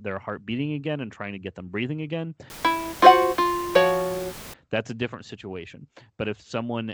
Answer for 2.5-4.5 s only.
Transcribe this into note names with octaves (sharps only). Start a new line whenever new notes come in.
E4
F4 F#4 C5 C#5 F#5
F4
F3 F#4 C#5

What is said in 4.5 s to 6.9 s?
that's a different situation. But if someone